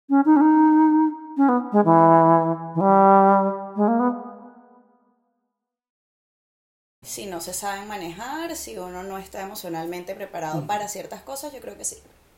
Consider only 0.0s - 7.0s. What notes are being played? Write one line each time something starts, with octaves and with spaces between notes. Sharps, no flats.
C#4
D#4
C#4
D#4
C#4
B3
G#3
E3
E3
G3
G#3
A#3
B3